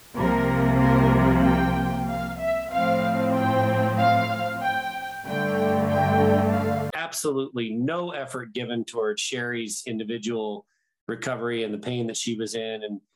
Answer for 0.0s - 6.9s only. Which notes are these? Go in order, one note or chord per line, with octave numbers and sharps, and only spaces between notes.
C2 C3 F3 A#3 A#4
A#4
G5
F5
E5
A2 F3 C4 F5
G5
F5
G5
G2 D3 A3 G5
G5
F5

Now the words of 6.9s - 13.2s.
absolutely no effort given towards Sherry's individual recovery and the pain that she was in and